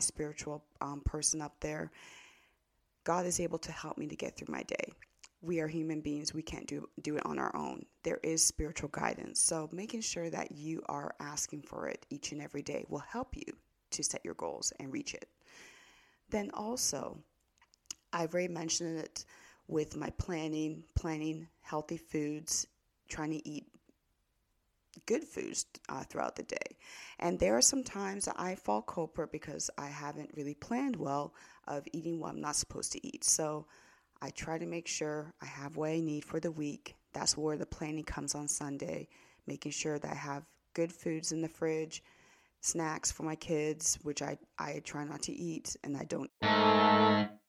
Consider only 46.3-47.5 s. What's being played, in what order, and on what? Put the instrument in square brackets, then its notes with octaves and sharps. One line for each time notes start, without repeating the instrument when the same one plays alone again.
[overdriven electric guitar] G#2 [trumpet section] A3 A4 A#4